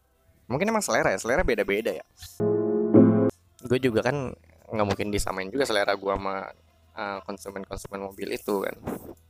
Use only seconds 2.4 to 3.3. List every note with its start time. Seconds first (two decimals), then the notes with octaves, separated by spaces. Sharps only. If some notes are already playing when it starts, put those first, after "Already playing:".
Already playing: A2 F3 G#3
2.94 A2 F3 G#3 C4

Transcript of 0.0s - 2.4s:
Mungkin emang selera ya selera beda-beda ya.